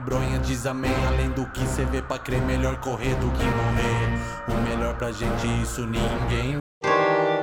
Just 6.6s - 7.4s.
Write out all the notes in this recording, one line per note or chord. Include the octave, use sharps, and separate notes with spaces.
D#3 E3 D4 G4 A#4 C5 C#5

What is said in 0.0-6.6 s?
bronha, diz amém. Além do que cê vê pra crer, melhor correr do que morrer. O melhor pra gente, isso ninguém